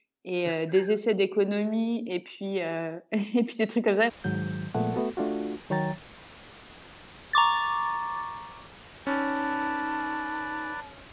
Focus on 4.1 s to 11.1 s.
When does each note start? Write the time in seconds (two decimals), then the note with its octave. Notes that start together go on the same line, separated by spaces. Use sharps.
4.24 G#2 D#3 F#3 G6
4.75 A#2 F3 G#3 A3 B3 F#5
4.94 A3 B3 F#4 A4
5.17 A3 D4 F4 F#4
5.70 D#3 F#3 C#5 G5 A#5 A6
7.33 A#5 C#6 D6 A6
9.07 C#4 D#4 B4 D5 A5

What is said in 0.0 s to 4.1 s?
et euh, des essais d'économie et puis, euh, et puis des trucs comme ça, il